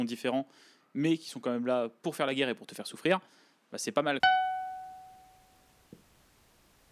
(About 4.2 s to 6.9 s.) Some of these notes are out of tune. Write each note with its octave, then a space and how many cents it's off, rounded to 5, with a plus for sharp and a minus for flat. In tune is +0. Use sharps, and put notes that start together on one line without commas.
F#5 +20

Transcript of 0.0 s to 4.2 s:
différents, mais qui sont quand même là pour faire la guerre et pour te faire souffrir, bah, c'est pas mal.